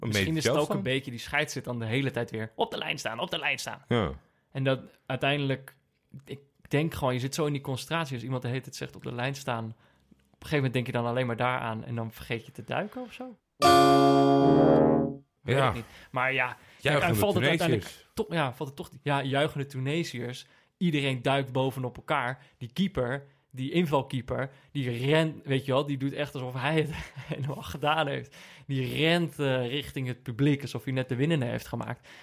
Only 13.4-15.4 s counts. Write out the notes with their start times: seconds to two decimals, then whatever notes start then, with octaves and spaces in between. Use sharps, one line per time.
13.62 C#3 D4 F4 D5
14.42 D#2